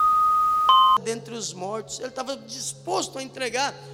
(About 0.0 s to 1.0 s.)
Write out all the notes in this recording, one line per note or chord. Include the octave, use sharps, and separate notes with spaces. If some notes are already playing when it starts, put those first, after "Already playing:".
Already playing: D#6
C6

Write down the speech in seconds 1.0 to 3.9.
dentre os mortos. Ele estava disposto a entregar.